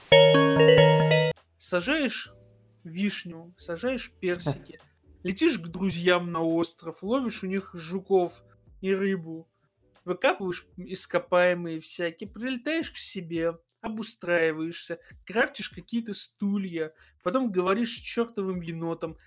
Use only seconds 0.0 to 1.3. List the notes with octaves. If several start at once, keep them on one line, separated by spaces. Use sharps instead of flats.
D#3 A#4 C#5
C#4
D#3 A#4
B4
D#3 A#4 C#5
D#3
B4 D#5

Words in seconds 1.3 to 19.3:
сажаешь вишню, сажаешь персики, летишь к друзьям на остров, ловишь у них жуков и рыбу, выкапываешь ископаемые всякие, прилетаешь к себе, обустраиваешься, крафтишь какие-то стулья, потом говоришь с чертовым енотом,